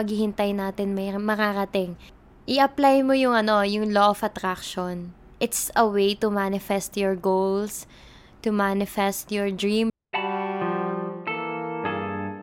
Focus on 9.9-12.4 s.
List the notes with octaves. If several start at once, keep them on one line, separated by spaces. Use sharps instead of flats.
G3 F#4 F#5 A5 B5
F3
E3 A#3 A4
G2 G#4 A4